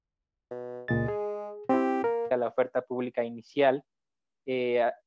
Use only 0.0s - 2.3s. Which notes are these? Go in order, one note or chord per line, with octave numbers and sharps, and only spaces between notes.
B2
C#2 A#2 G#3 A6
G#4
C4 E4 G4
A#3 A#4